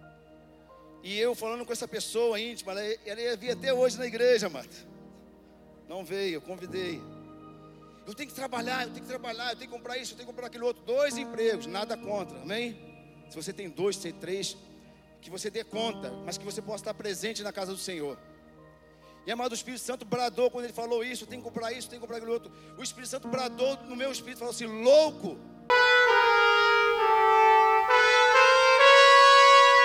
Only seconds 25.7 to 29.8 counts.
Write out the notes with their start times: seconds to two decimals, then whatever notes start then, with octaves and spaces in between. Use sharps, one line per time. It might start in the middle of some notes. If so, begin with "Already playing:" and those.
Already playing: A4 B4
26.07 G#4 A#4
26.98 G4 A4
27.88 A4 B4
28.33 A#4 C5
28.79 B4 C#5